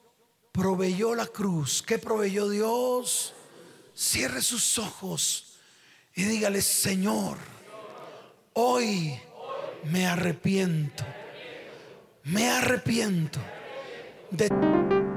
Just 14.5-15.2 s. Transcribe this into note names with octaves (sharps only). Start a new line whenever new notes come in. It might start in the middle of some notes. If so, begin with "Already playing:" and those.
Already playing: D2 C3 G3
D#4
F4
G4